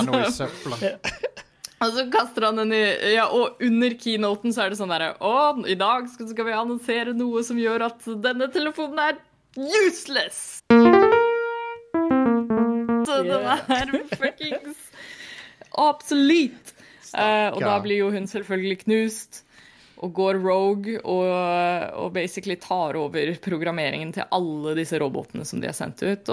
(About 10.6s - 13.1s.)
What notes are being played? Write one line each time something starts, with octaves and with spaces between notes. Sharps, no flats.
A#3
F4
G4
A4
A#4
E4
C4
A#3
A3
A#3
A#3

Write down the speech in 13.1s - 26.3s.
Yeah. den er fuckings absolute! Uh, og da blir jo hun selvfølgelig knust. Og går rogue og, og basically tar over programmeringen til alle disse robotene som de har sendt ut.